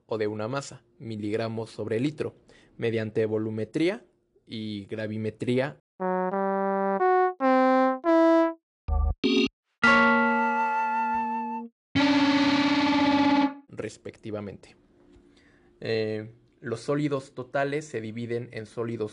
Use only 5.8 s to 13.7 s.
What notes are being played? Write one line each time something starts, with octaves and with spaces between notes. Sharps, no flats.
F#3
G3
F#4
C4
E4
F#1 D2
A#3 C4 C#4 F#4 G#4
A#3 C#5 A5 F6 B6
C#4 D4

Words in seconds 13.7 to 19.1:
respectivamente. Eh, los sólidos totales se dividen en sólidos